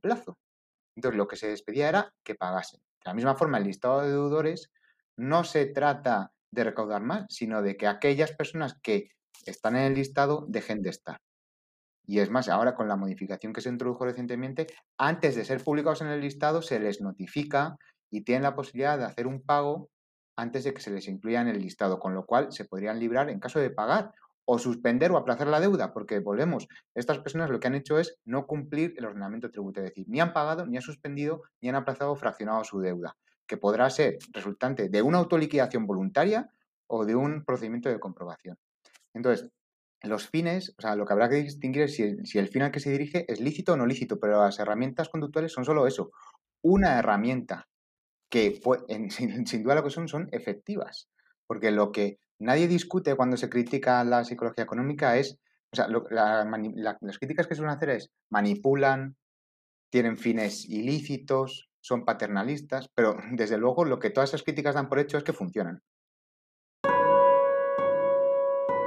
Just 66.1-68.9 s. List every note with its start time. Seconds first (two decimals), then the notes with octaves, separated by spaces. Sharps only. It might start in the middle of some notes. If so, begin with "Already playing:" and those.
66.84 B4 C#5
67.78 C#5
68.69 B4